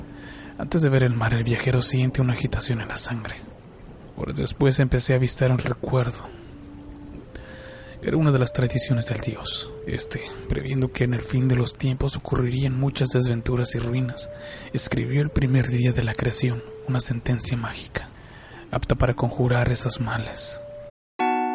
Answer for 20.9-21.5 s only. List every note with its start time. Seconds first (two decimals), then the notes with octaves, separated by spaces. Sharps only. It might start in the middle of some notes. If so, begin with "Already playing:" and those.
21.19 B3 D#4 F#4 F#5 A5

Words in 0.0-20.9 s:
Antes de ver el mar, el viajero siente una agitación en la sangre. Horas después empecé a avistar un recuerdo, era una de las tradiciones del dios. Este, previendo que en el fin de los tiempos ocurrirían muchas desventuras y ruinas, escribió el primer día de la creación una sentencia mágica, apta para conjurar esas males.